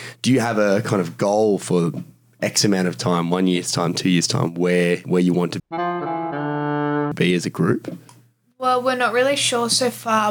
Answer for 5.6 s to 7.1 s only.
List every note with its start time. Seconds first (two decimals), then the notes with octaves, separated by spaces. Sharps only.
5.72 E3
5.78 F3
6.01 D3
6.05 E3
6.32 D3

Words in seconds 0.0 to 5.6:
do you have a kind of goal for X amount of time, one year's time, two years' time, where where you want to